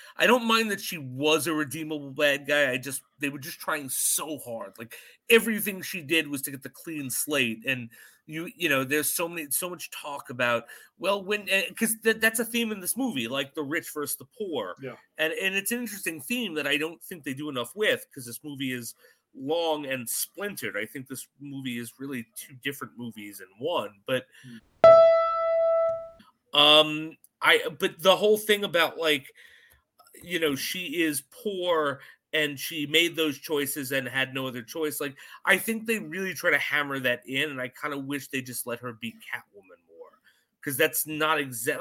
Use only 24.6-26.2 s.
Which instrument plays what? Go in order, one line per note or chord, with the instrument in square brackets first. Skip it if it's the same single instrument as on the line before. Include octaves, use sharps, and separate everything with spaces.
[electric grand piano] E5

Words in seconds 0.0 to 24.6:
I don't mind that she was a redeemable bad guy. I just they were just trying so hard. Like everything she did was to get the clean slate, and you you know there's so many so much talk about well when because th- that's a theme in this movie like the rich versus the poor Yeah. and and it's an interesting theme that i don't think they do enough with because this movie is long and splintered i think this movie is really two different movies in one but